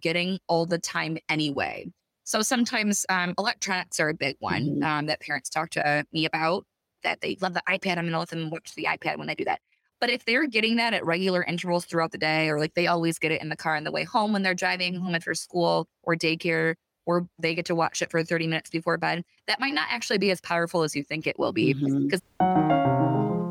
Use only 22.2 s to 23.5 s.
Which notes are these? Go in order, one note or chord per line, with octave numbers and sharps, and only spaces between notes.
F#3 F#5
D#3 F#5
C#4 F5
C3
D#3
G#3
F3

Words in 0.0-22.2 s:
getting all the time anyway. So sometimes um, electronics are a big one mm-hmm. um, that parents talk to me about. That they love the iPad. I'm going to let them watch the iPad when they do that. But if they're getting that at regular intervals throughout the day, or like they always get it in the car on the way home when they're driving home after school or daycare, or they get to watch it for 30 minutes before bed, that might not actually be as powerful as you think it will be because mm-hmm.